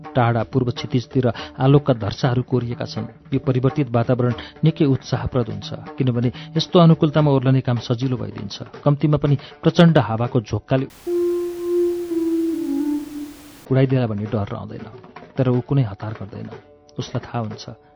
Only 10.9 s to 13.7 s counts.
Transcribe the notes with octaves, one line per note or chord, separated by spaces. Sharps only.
F4
E4
D4
C#4
D4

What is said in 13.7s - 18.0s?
उडाइदिएला भन्ने डर रहँदैन तर ऊ कुनै हतार गर्दैन। उसलाई थाहा हुन्छ